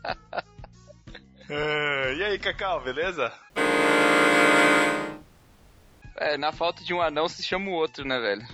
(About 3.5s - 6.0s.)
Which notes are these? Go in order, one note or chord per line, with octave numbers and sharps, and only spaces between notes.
D3 D#3 F3 G#3 A#3 D4